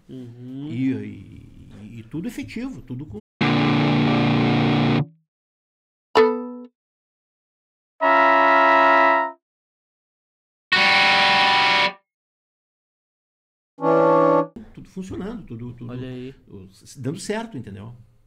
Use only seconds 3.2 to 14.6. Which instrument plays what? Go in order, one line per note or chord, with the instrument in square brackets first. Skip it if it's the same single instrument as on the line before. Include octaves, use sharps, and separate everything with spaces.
[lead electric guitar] A#2 D3
[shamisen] B3 A4 B5
[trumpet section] C#4 F4 E5 A#5 B5
[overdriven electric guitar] G3 F#4
[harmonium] E3 C#4 D4